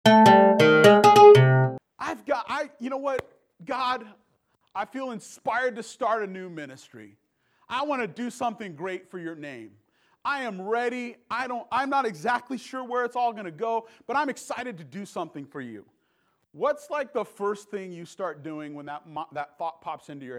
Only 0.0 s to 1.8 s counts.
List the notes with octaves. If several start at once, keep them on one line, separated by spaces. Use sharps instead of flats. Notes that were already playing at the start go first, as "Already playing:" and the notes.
A3
G3
D#3
G#3
G#4
G#4
C3